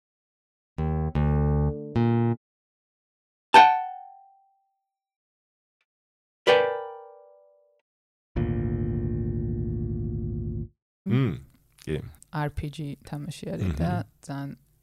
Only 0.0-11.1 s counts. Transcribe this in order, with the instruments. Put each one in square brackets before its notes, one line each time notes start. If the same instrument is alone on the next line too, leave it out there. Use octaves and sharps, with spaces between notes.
[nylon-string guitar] D#2
D2
A#2
[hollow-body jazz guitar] F#5 G5 A5
A#4 B4 D5 G5 G#5 A#5
[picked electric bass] G#1 D2 A#2